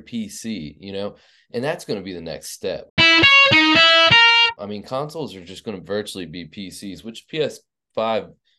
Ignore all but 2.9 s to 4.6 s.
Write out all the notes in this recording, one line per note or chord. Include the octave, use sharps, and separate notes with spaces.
E4
C#5
D#4
E4
A#4